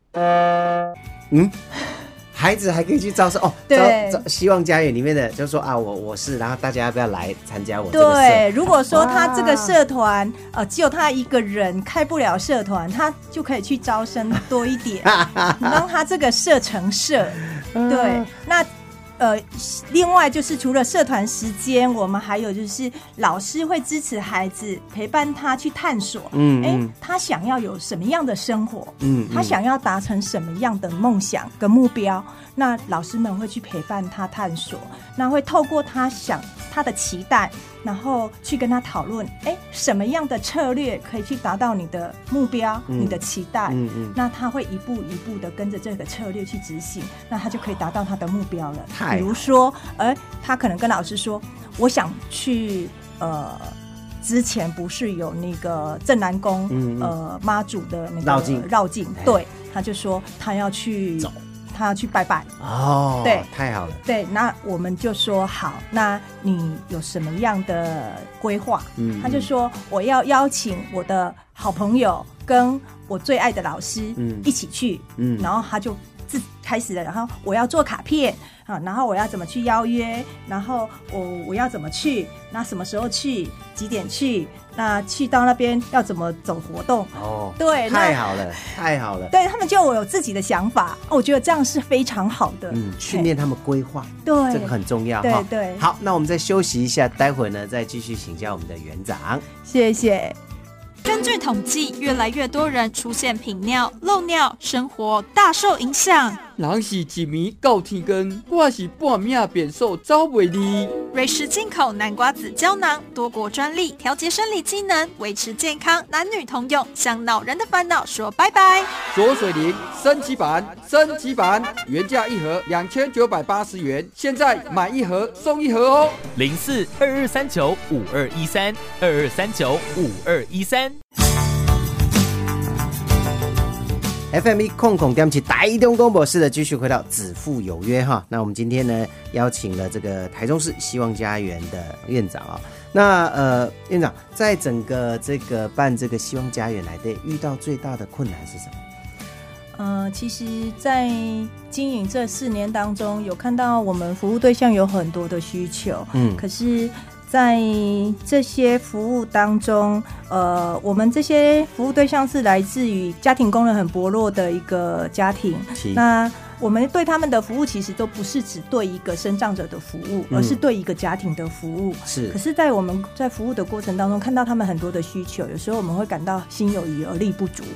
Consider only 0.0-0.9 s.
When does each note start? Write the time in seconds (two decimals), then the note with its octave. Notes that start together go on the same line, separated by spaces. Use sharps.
0.18 F3